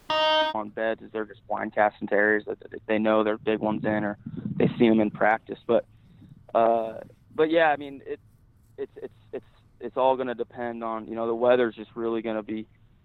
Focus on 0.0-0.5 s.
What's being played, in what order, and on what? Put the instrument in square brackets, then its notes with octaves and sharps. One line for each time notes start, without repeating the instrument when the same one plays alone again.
[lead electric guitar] D#4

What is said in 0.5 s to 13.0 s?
on beds is they're just blind casting to areas that, they know they're big ones in, or they see them in practice. But, uh, but yeah, I mean, it, it's it's it's it's all going to depend on you know the weather's just really going to be